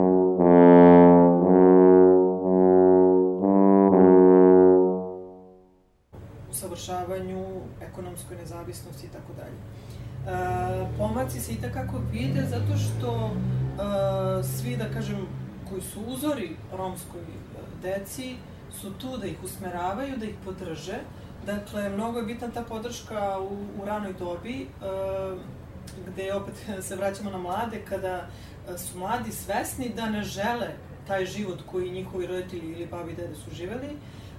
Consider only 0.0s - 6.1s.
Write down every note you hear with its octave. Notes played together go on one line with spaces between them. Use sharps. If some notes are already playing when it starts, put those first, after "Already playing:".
Already playing: F#2
F2
F#2
F#2
G2
F#2